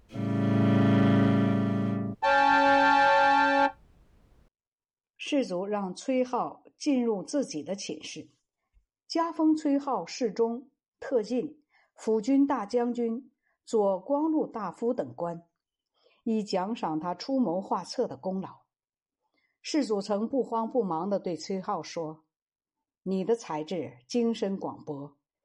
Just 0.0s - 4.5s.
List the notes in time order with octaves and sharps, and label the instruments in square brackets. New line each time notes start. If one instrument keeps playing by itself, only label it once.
[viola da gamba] A2 C#3 G3
[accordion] C#4 G5 A5